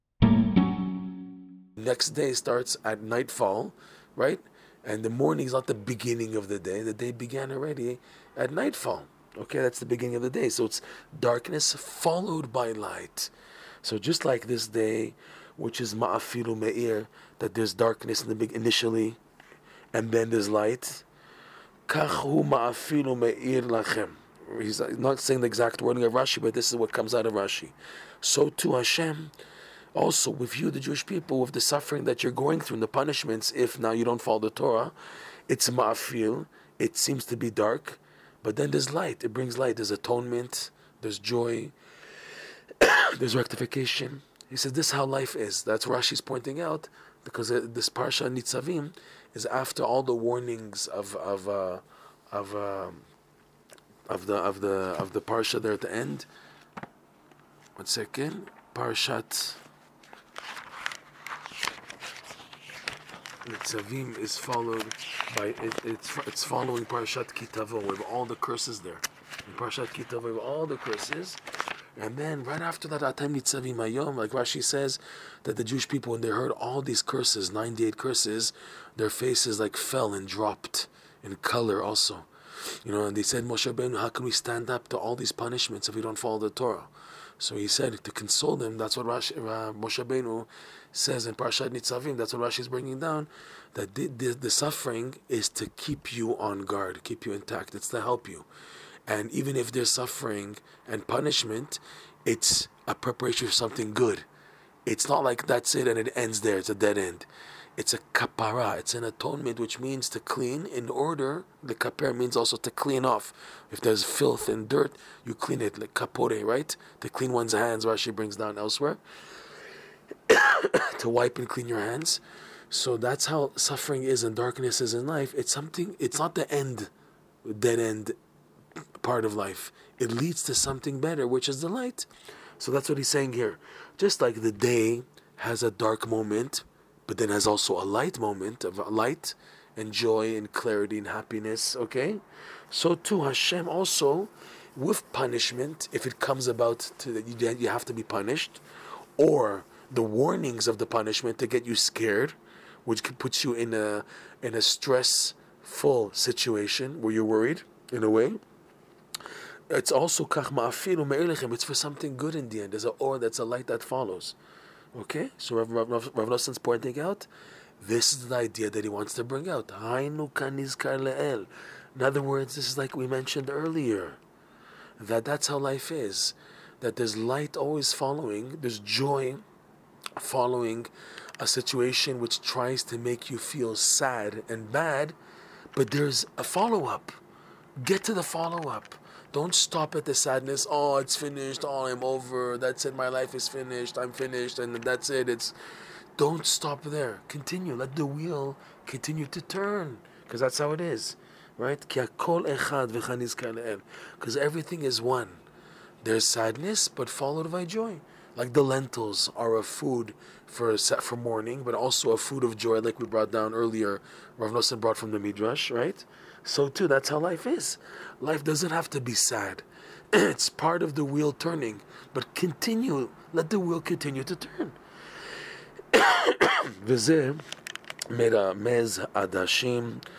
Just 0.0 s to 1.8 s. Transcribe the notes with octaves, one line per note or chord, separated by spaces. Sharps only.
A2 G3 A3 A#3
F#3 C#4